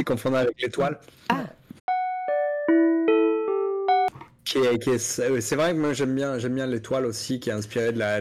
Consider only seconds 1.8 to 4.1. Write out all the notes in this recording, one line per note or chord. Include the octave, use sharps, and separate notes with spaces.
F#5
D5
E4
A4
G4
F#5